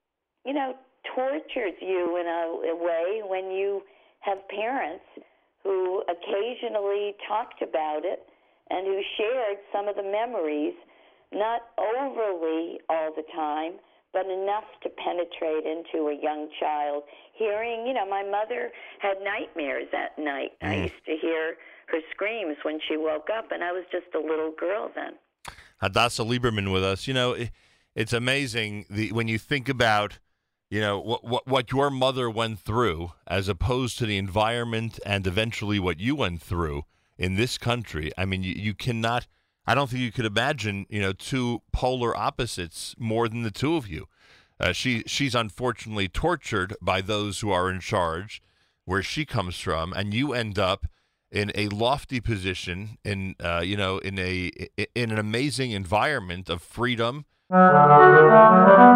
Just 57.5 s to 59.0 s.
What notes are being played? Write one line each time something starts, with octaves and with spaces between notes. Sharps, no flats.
F#3
D3
D3
F#4
D#3
A3
F#3
G3
B3